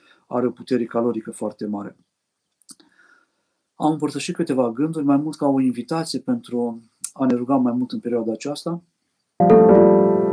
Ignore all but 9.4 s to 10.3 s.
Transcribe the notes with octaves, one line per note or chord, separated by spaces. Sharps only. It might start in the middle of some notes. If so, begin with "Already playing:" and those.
Already playing: F3 G3 C5 F5
A3 A4
G3
F4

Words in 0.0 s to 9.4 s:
are o putere calorică foarte mare. Am împărtășit câteva gânduri, mai mult ca o invitație pentru a ne ruga mai mult în perioada aceasta,